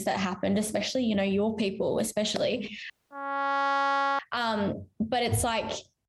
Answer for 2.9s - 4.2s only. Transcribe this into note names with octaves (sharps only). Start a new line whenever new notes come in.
C#4